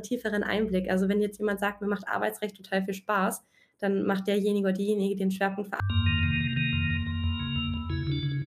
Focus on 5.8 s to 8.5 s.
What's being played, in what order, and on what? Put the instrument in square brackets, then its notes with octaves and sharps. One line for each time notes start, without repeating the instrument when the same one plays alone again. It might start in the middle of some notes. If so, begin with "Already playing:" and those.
Already playing: [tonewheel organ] G2
F2 A#3
D#3
C3 A#3
C3
D#3 A#3
F2
F2
F2
E2
C#3
E2
E2
C#3 E4
C#3 D4
C#3